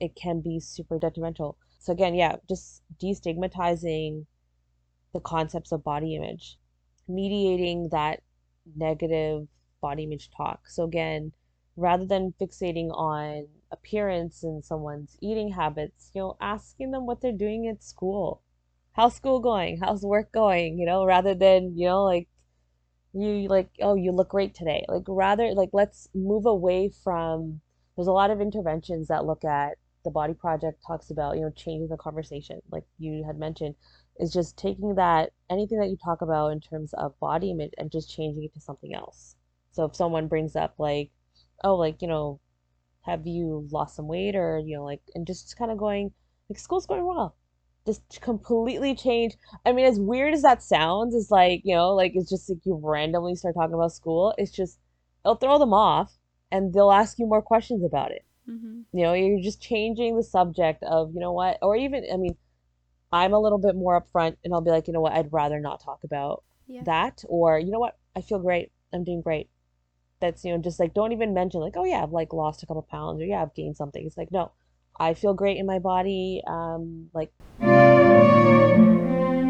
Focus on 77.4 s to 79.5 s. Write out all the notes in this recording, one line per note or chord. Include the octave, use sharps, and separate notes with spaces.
C3 G#3 F4 D5
A#2 D#3 C#5 D5
F3 A3
C4